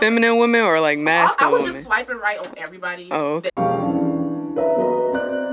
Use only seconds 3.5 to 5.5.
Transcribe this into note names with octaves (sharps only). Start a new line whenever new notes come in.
E1 F2 G4 F5 C#6
E3 C#4 D4
B4 C#5 E5 A#5
B3 F#4 B4 D#5 A#5
C4 D5 F#6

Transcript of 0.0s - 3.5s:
feminine women or like I, I was women? just swiping right on everybody Oh, okay.